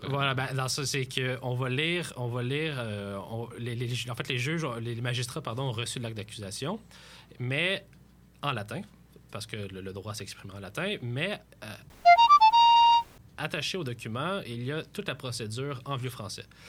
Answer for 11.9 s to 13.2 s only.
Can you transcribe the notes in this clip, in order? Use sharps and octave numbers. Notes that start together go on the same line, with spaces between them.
F5
A#5
D6
A5
A#5